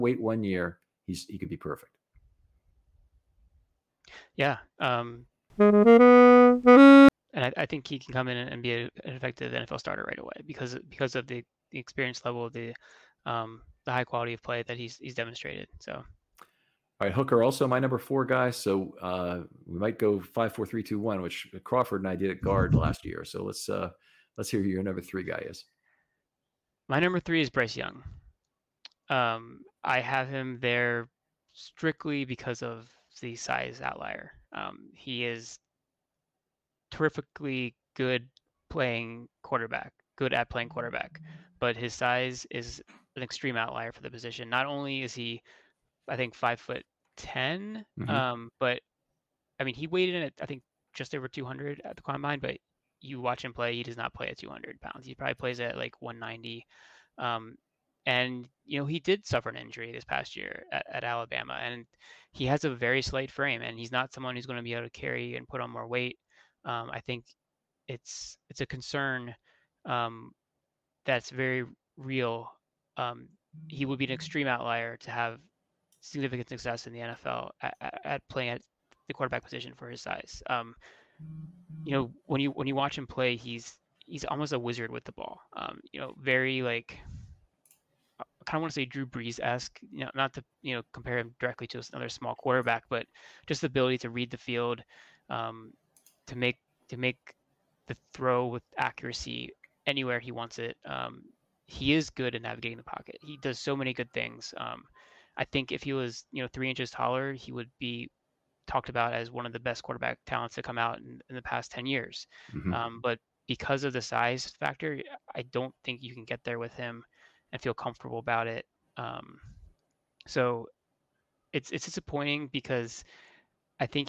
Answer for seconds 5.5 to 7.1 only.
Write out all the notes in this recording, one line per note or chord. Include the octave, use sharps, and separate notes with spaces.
G#3
G#3
A#3
B3
B3
C#4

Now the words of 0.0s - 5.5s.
wait one year, he's he could be perfect. Yeah, um,